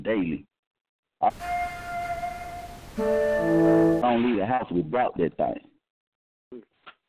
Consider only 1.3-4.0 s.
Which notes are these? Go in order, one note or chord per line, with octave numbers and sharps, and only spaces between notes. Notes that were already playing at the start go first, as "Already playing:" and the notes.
F5
A3 D5
E3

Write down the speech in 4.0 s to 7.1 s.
don't leave the house without that thing.